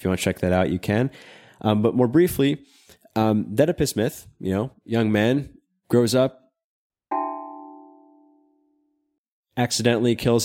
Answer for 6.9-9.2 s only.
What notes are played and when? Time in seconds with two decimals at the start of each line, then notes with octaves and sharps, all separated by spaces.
7.11 D4 E4 F#4 E5 G5 A5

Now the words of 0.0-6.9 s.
you want to check that out, you can. Um, but more briefly, um, the Oedipus myth, you know, young man grows up,